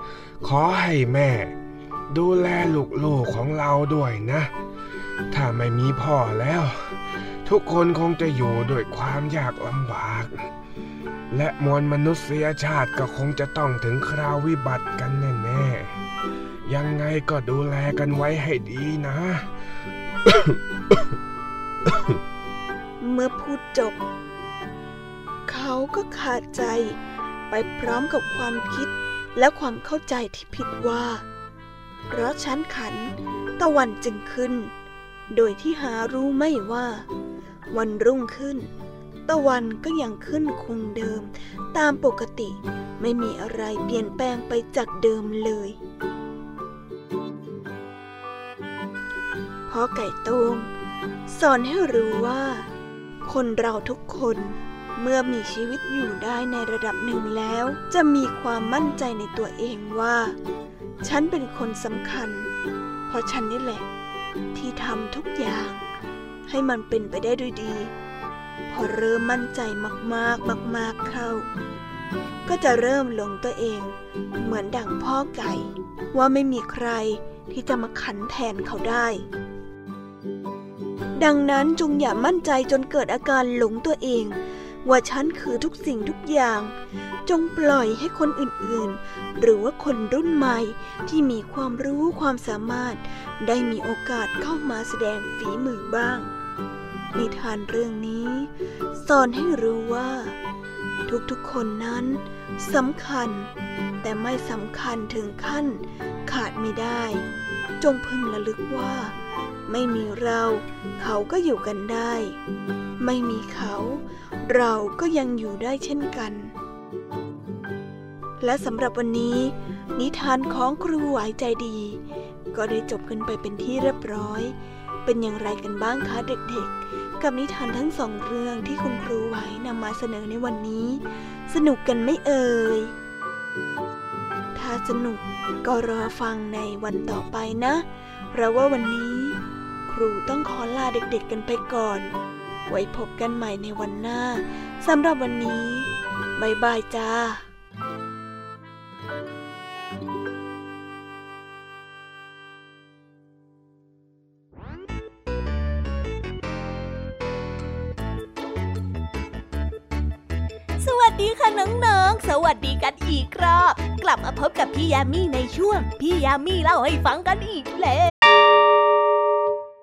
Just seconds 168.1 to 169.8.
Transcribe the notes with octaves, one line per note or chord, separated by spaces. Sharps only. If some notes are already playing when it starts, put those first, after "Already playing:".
G#4 D5 A#5 D6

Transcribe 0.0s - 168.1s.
ขอให้แม่ดูแลลูกๆของเราด้วยนะถ้าไม่มีพ่อแล้วทุกคนคงจะอยู่ด้วยความยากลำบากและมวลมนุษยชาติก็คงจะต้องถึงคราววิบัติกันแน่ๆ ยังไงก็ดูแลกันไว้ให้ดีนะเมื่อพูดจบเขาก็ขาดใจไปพร้อมกับความคิดและความเข้าใจที่ผิดว่าเพราะชั้นขันตะวันจึงขึ้นโดยที่หารู้ไม่ว่าวันรุ่งขึ้นตะวันก็ยังขึ้นคงเดิมตามปกติไม่มีอะไรเปลี่ยนแปลงไปจากเดิมเลยพ่อไก่ตงสอนให้รู้ว่าคนเราทุกคนเมื่อมีชีวิตอยู่ได้ในระดับหนึ่งแล้ว จะมีความมั่นใจในตัวเองว่าฉันเป็นคนสำคัญเพราะฉันนี่แหละที่ทำทุกอย่างให้มันเป็นไปได้ด้วยดีพอเริ่มมั่นใจมากๆมาก ๆเข้าก็จะเริ่มหลงตัวเองเหมือนดั่งพ่อไก่ว่าไม่มีใครที่จะมาขันแทนเขาได้ดังนั้นจงอย่ามั่นใจจนเกิดอาการหลงตัวเองว่าฉันคือทุกสิ่งทุกอย่างจงปล่อยให้คนอื่นๆ หรือว่าคนรุ่นใหม่ที่มีความรู้ความสามารถได้มีโอกาสเข้ามาแสดงฝีมือบ้างนิทานเรื่องนี้สอนให้รู้ว่าทุกๆคนนั้นสำคัญแต่ไม่สำคัญถึงขั้นขาดไม่ได้จงพึงระลึกว่าไม่มีเราเขาก็อยู่กันได้ไม่มีเขาเราก็ยังอยู่ได้เช่นกันและสำหรับวันนี้นิทานของครูไหวใจดีก็ได้จบกันไปเป็นที่เรียบร้อยเป็นอย่างไรกันบ้างคะเด็กๆ กับนิทานทั้งสองเรื่องที่คุณครูไหวนำมาเสนอในวันนี้สนุกกันไม่เอ่ยถ้าสนุกก็รอฟังในวันต่อไปนะเพราะว่าวันนี้รูต้องขอลาเด็กๆกันไปก่อนไว้พบกันใหม่ในวันหน้าสำหรับวันนี้บายบายจ้าน้องๆ สวัสดีกันอีกรอบกลับมาพบกับพี่ยามีในช่วง พี่ยามีเล่าให้ฟังกันอีกแล้